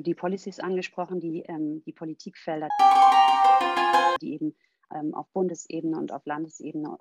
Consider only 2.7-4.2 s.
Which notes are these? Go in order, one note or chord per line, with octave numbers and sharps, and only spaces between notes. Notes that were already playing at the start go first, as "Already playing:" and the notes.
Already playing: G#5
G4
G4 C#6
C6
G4 A#5
G4
C5
F4
F4 G#5
C5 G#5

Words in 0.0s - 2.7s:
die Policies angesprochen, die, ähm, die Politikfelder,